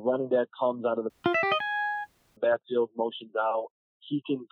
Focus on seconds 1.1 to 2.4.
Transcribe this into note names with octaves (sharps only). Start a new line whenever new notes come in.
F4
E5
G4
D#5
G#5